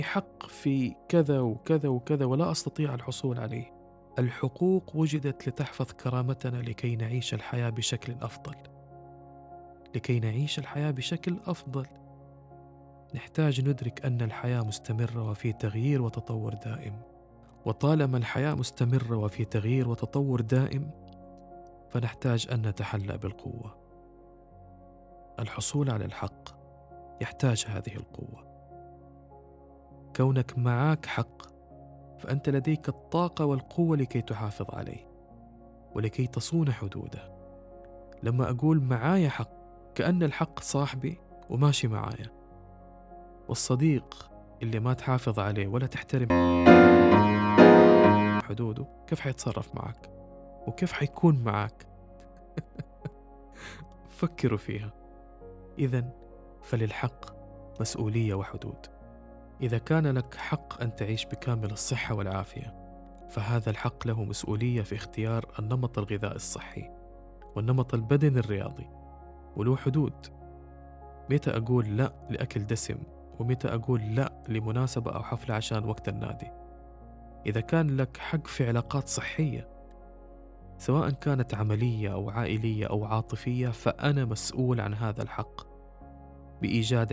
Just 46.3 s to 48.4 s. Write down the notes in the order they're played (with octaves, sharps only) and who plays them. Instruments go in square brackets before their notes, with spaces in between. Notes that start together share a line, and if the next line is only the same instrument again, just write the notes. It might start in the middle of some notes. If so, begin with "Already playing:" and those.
Already playing: [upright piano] F2
F3 B3 D4 F4
G#2
F3 B3 D#4 G#4
G#2